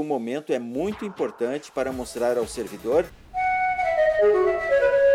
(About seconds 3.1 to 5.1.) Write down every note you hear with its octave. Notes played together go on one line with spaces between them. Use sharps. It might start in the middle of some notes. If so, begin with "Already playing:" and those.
F#5
F#5
E5
D#5
D#5
G#4
F#4
E5
E5
C#5
B4
C#5